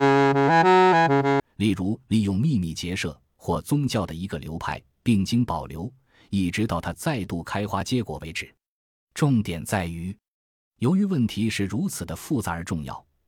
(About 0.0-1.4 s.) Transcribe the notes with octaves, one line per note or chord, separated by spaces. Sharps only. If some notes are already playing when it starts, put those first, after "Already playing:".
Already playing: C#3
C#3
E3
F#3
E3
C#3
C#3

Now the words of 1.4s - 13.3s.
例如，利用秘密结社或宗教的一个流派，并经保留，一直到它再度开花结果为止。重点在于，由于问题是如此的复杂而重要，